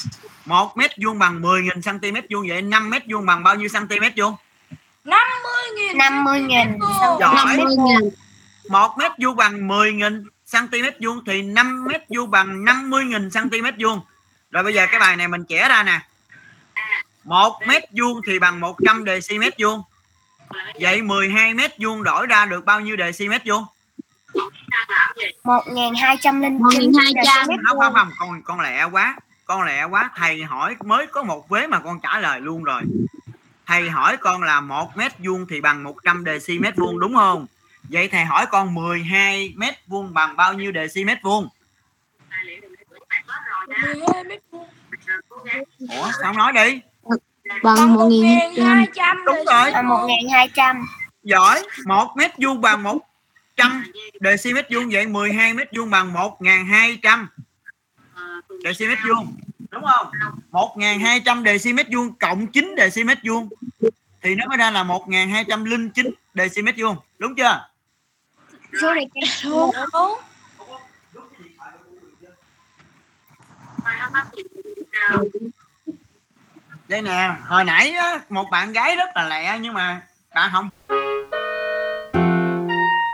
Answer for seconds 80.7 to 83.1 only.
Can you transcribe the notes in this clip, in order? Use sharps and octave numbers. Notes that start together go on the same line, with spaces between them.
C#3 C#4 G#4
A3 B4 D#5
F3 A3 C4 F4 G4 F#5
A#5